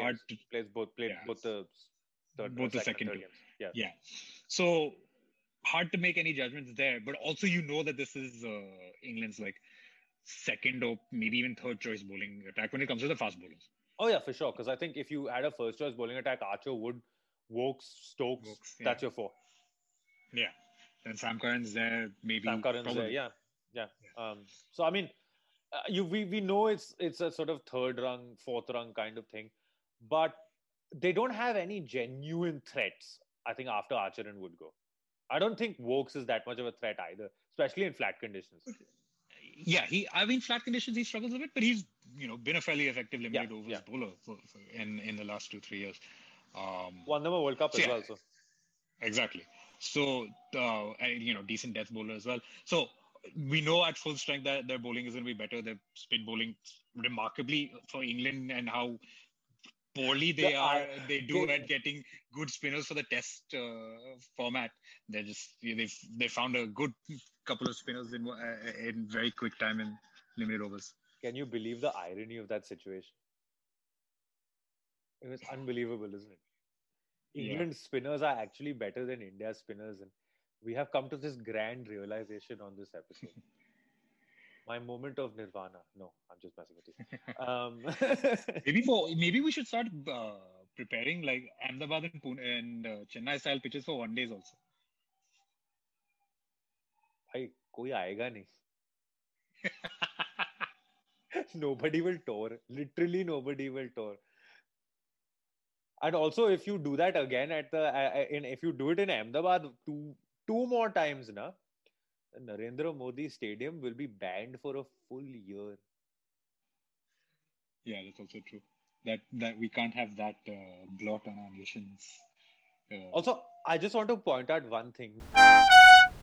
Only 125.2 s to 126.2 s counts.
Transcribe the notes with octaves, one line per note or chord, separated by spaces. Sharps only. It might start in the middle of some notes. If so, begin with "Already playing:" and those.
A3 C4 D#4 G5
F#5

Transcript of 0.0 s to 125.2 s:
Hard to, he plays both, played yeah, both the third, both the second, second. Yeah. Yeah. So hard to make any judgments there, but also you know that this is uh, England's like second or maybe even third choice bowling attack when it comes to the fast bowlers. Oh yeah, for sure. Because I think if you had a first choice bowling attack, Archer, Wood, Woakes, Stokes, Woakes, yeah. that's your four. Yeah. Then Sam Curran's there, maybe. Sam Curran's probably. there, yeah. yeah. yeah. Um, so I mean, uh, you we, we know it's it's a sort of third rung, fourth rung kind of thing, but they don't have any genuine threats. I think after Archer and Wood go, I don't think Woakes is that much of a threat either, especially in flat conditions. Okay yeah, he. I mean, flat conditions he struggles a bit, but he's you know been a fairly effective limited Yeah, overs yeah. bowler for, for, in in the last two three years. Um, Won them a World Cup as Yeah. well. So Exactly. So, uh, and, you know, decent death bowler as well. So we know at full strength that their bowling is going to be better. Their spin bowling remarkably for England and how poorly they The- are, uh, they do they- at getting good spinners for the test uh, format. They're just they they found a good couple of spinners in uh, in very quick time in limited overs. can you believe the irony of that situation? It was unbelievable, isn't it? Yeah. England's spinners are actually better than India's spinners, and we have come to this grand realization on this episode. my moment of nirvana. No i'm just messing with you. Um, maybe for maybe we should start uh, preparing like ahmedabad and pune and uh, chennai style pitches for one days also. bhai koi aayega nahi nobody will tour. Literally nobody will tour. And also if you do that again at the uh, uh in if you do it in ahmedabad two two more times na Narendra Modi Stadium will be banned for a full year. Yeah, that's also true. That that we can't have that uh, blot on our nation's. Uh... Also, I just want to point out one thing.